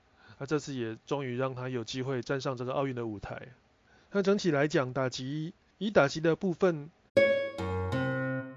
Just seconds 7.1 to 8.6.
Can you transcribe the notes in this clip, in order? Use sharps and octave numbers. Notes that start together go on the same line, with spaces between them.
C#5
F#2
C3